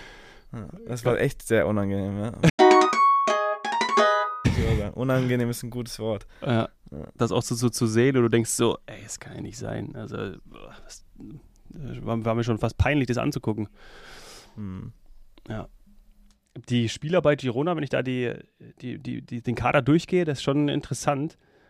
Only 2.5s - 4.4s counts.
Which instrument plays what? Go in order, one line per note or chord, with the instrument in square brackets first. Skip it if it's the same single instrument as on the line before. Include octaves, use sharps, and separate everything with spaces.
[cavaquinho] D#4 F#4 B5
C#6
D#6
C#6
G#4 D#5
G#5
A#5
B5
C#6
G#4 B4 D#5 D#6